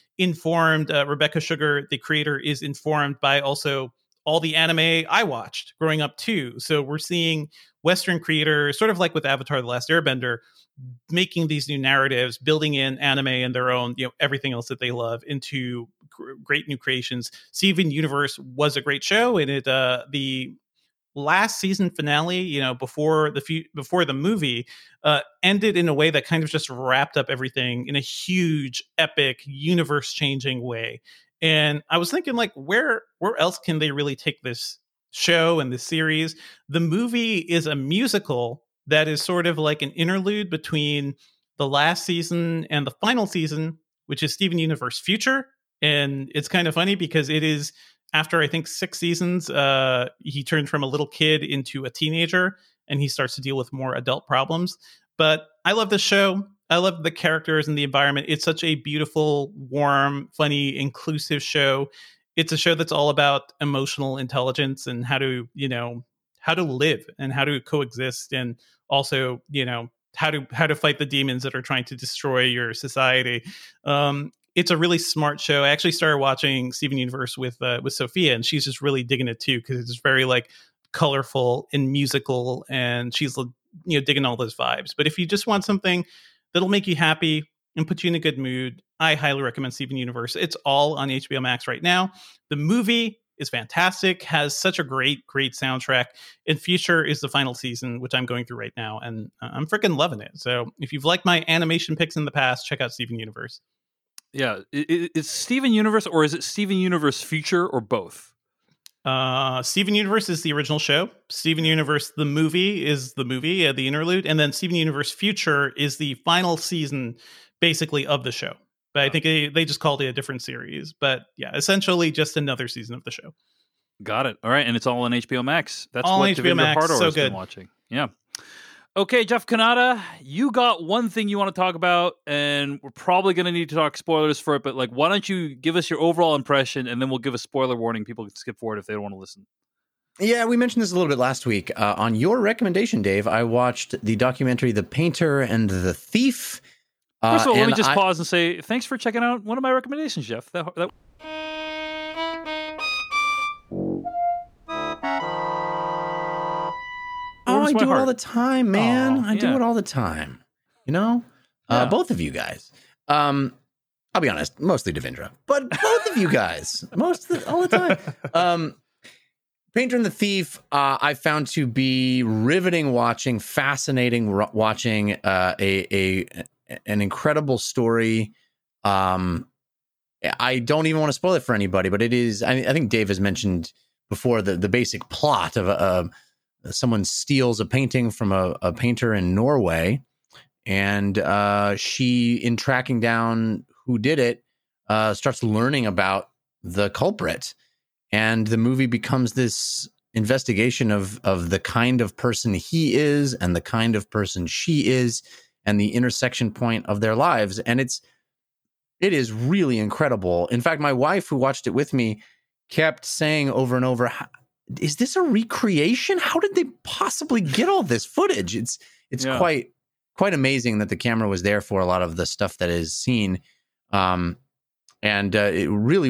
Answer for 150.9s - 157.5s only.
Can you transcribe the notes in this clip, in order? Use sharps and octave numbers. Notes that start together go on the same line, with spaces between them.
D#4
E4
D#4
D#6
D6
F#1
F5
D2 E4 D#6
C#4 E5 F#5 A#5
D#3 F3 B5